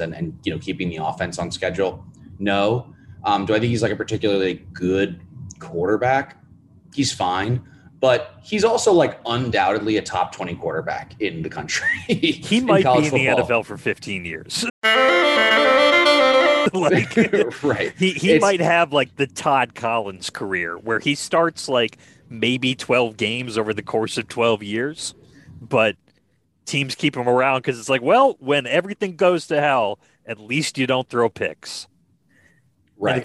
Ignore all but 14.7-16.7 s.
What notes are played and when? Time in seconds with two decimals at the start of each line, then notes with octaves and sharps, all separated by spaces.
14.84 A3
14.96 C4
15.10 F4
15.23 D4
15.37 A3
15.50 A3
15.58 D4
15.65 C4
15.78 D4
15.92 F4
16.05 D4
16.19 C4
16.33 C4
16.42 F4
16.47 D4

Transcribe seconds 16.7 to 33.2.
like right. He he might have like the Todd Collins career where he starts like maybe 12 games over the course of 12 years, but teams keep him around cuz it's like, well, when everything goes to hell, at least you don't throw picks. Right.